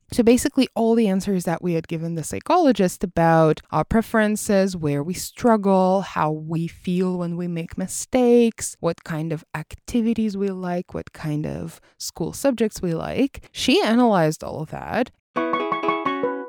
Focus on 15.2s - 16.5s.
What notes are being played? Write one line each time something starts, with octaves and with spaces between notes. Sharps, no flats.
B3 E4 C#6
C#6
E4 G#4
C#6
E4 G#4
C#6
C#4 F#4 C#6
B4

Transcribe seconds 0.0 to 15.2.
So basically, all the answers that we had given the psychologist about our preferences, where we struggle, how we feel when we make mistakes, what kind of activities we like, what kind of school subjects we like, she analyzed all of that.